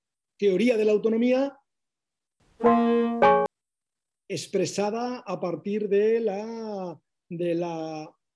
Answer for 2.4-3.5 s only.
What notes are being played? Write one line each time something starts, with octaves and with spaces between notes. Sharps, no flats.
A#3 D#4 A#4 F5 C6
G#4 C#5 G#5 C#6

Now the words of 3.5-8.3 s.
expresada a partir de la, de la